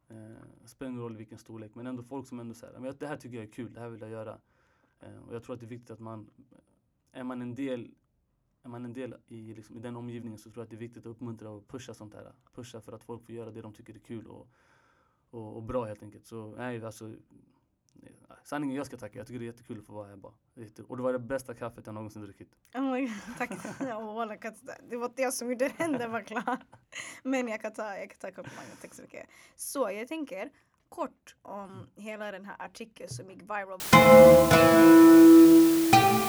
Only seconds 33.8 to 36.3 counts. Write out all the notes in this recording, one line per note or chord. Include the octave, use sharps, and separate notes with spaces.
D#2 E3 C5
E3 E4
G4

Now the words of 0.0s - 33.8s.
Eh, spelar ingen roll vilken storlek, men ändå folk som ändå säger, det här tycker jag är kul, det här vill jag göra. Eh, och jag tror att det är viktigt att man, är man en del är man en del i, liksom, i den omgivningen så tror jag att det är viktigt att uppmuntra och pusha sånt här. Pusha för att folk får göra det de tycker är kul och, och, och bra helt enkelt. Så nej, alltså eh, Sanningen jag ska tacka, jag tycker det är jättekul att få vara här bara. Och det var det bästa kaffet jag någonsin druckit. Oh my God, tack. oh, det var det som gjorde den, den var klar. Men jag kan ta, jag kan ta komplimangen, tack så mycket. Så jag tänker kort om mm. hela den här artikeln som gick viral.